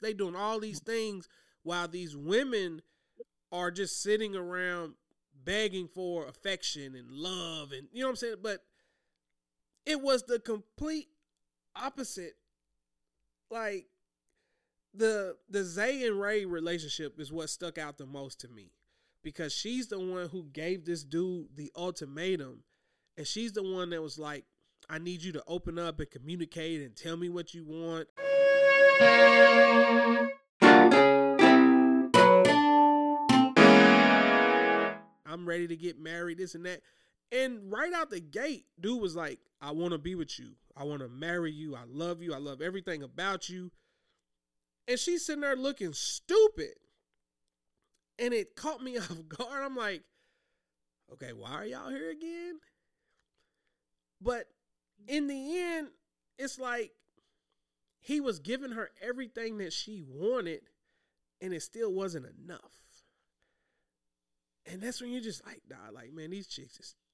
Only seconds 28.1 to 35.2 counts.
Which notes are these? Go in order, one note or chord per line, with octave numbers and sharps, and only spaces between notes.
C#5
A#3
G3 A#3 D4 F4 F#4
C#4 G#4
C4 E4 G4
F#3 B4
D4
C4
E3 G#3 A#3 B3 C#4